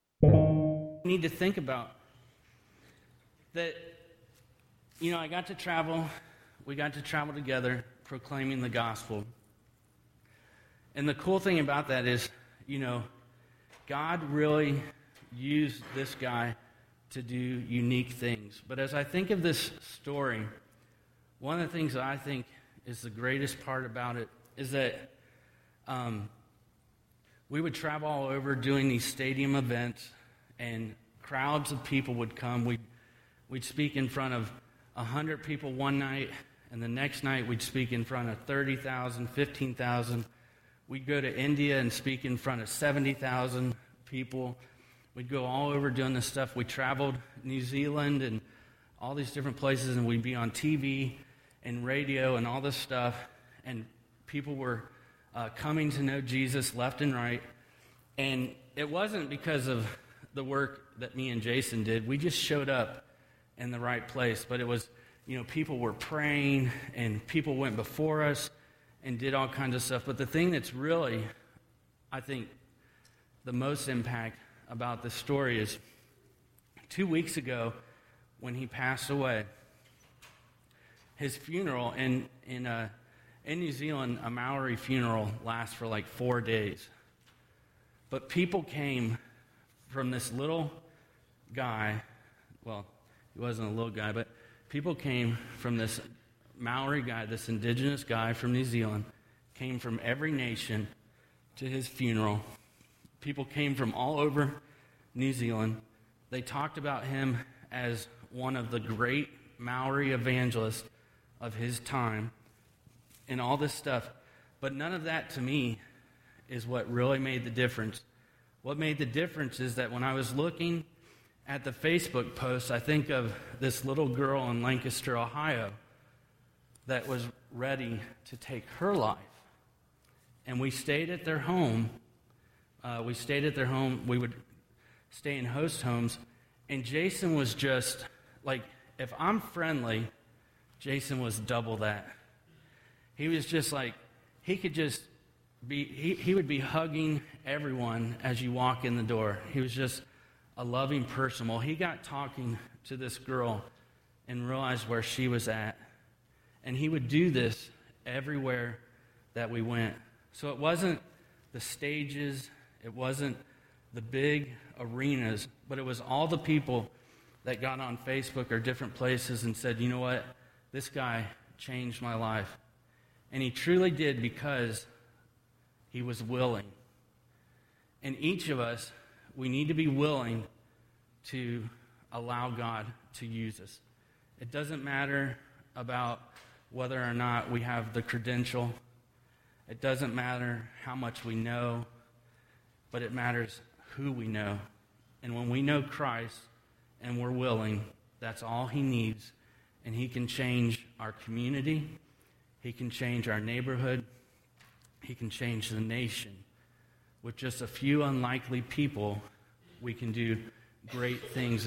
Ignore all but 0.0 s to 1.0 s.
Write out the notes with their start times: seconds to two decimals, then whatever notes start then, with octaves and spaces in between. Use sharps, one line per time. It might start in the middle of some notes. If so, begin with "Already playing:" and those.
0.23 D3
0.28 G#2
0.33 D#3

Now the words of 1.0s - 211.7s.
need to think about. That you know, I got to travel, we got to travel together proclaiming the gospel. And the cool thing about that is, you know, God really used this guy to do unique things. But as I think of this story, one of the things that I think is the greatest part about it is that um, we would travel all over doing these stadium events, and crowds of people would come. We'd, we'd speak in front of 100 people one night, and the next night we'd speak in front of 30,000, 15,000. We'd go to India and speak in front of 70,000 people. We'd go all over doing this stuff. We traveled New Zealand and all these different places, and we'd be on TV and radio and all this stuff. And people were uh, coming to know Jesus left and right. And it wasn't because of the work that me and Jason did. We just showed up in the right place. But it was, you know, people were praying and people went before us and did all kinds of stuff. But the thing that's really, I think, the most impact about this story is two weeks ago when he passed away, his funeral in, in, uh, in New Zealand, a Maori funeral lasts for like four days. But people came from this little guy, well, he wasn't a little guy, but people came from this Maori guy, this indigenous guy from New Zealand, came from every nation to his funeral. People came from all over New Zealand. They talked about him as one of the great Maori evangelists of his time and all this stuff. But none of that to me is what really made the difference. What made the difference is that when I was looking at the Facebook post, I think of this little girl in Lancaster, Ohio, that was ready to take her life. And we stayed at their home. Uh, we stayed at their home. We would stay in host homes. And Jason was just like, if I'm friendly, Jason was double that. He was just like, he could just be, he, he would be hugging everyone as you walk in the door. He was just a loving person. Well, he got talking to this girl and realized where she was at. And he would do this everywhere that we went. So it wasn't the stages, it wasn't the big arenas, but it was all the people that got on Facebook or different places and said, you know what? This guy changed my life. And he truly did because he was willing. And each of us, we need to be willing to allow God to use us. It doesn't matter about whether or not we have the credential, it doesn't matter how much we know, but it matters who we know. And when we know Christ and we're willing, that's all He needs. And He can change our community, He can change our neighborhood, He can change the nation. With just a few unlikely people, we can do great things